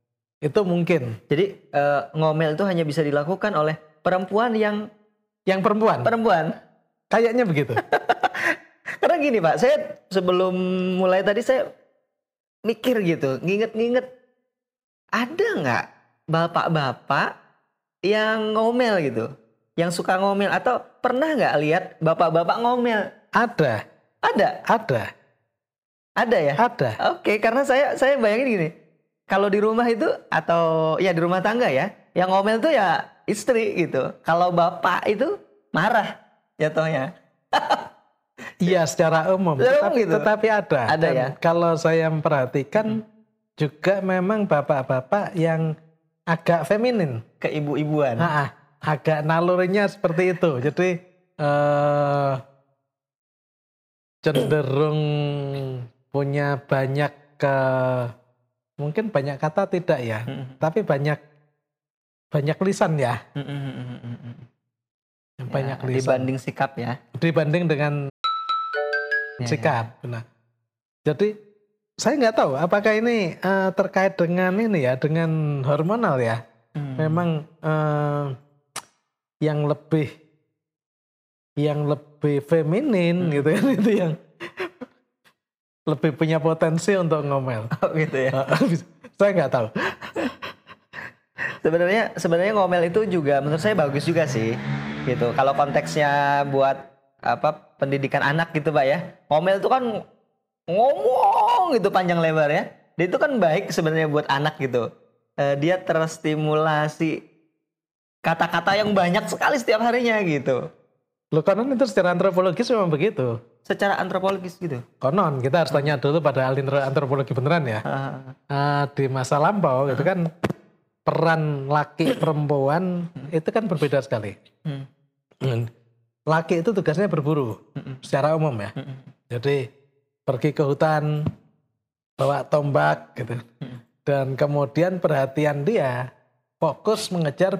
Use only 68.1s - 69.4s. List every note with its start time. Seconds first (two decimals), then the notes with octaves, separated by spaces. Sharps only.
68.24 E6
68.49 E6
68.73 A4 D5 F#5 F#6
68.93 G6
69.11 G#6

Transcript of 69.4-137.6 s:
Ya, sikap. Nah, jadi saya nggak tahu apakah ini eh, terkait dengan ini ya, dengan hormonal ya. Hmm. memang eh, yang lebih yang lebih feminin gitu kan itu yang lebih punya potensi untuk ngomel. Oh, gitu ya. Saya nggak tahu. Sebenarnya sebenarnya ngomel itu juga menurut saya bagus juga sih. Gitu. Kalau konteksnya buat apa pendidikan anak gitu, Pak ya. Ngomel itu kan ngomong gitu panjang lebar ya. Dia itu kan baik sebenarnya buat anak gitu. Eh, dia terstimulasi kata-kata yang banyak sekali setiap harinya gitu. Loh konon itu secara antropologis memang begitu. Secara antropologis gitu. Konon kita harus tanya dulu pada ahli antropologi beneran ya. Eh, di masa lampau itu kan peran laki perempuan itu kan berbeda sekali. hmm, Hmm. Laki itu tugasnya berburu secara umum ya. hmm, Jadi pergi ke hutan bawa tombak gitu. Dan kemudian perhatian dia fokus mengejar